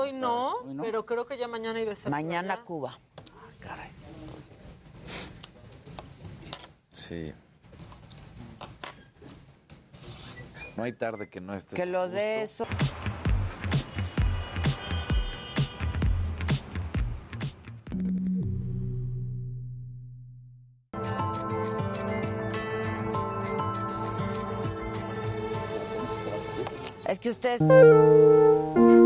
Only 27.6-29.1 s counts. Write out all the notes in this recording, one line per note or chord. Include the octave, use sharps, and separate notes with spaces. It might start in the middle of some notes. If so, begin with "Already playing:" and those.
Already playing: D#3
C5
A#4
A4
A#3 F4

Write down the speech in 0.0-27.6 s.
hoy no, Hoy no. pero creo que ya mañana iba a ser. Mañana por allá. Cuba. Caray. Sí. No hay tarde que no estés. Que lo de eso. Es que ustedes